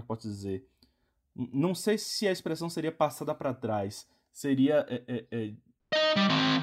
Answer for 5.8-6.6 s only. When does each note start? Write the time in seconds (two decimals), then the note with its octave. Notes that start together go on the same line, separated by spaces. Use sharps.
5.93 D#4 D#5
6.16 G3
6.30 D#3 C4